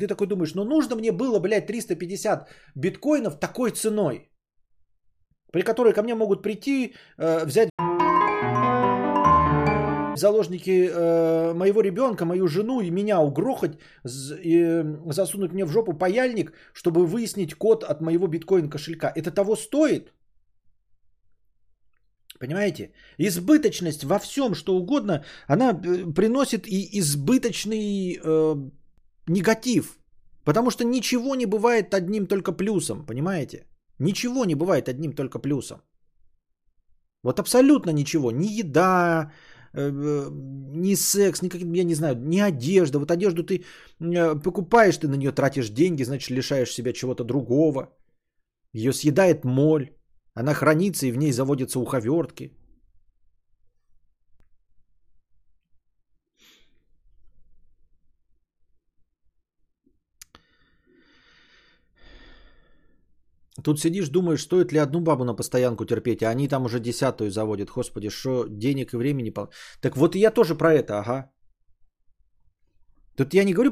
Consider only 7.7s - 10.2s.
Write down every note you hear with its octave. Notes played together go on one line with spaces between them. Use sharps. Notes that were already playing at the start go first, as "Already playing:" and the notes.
F3 B5
D#4 B5
C6
B5
G#4
G#5
B2
C6
B3
G3 B5
D4
B5
D#2 C6
D3
G#3 G#5
D4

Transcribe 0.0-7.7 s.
ты такой думаешь, ну нужно мне было, блядь, 350 биткоинов такой ценой при которой ко мне могут прийти, э, взять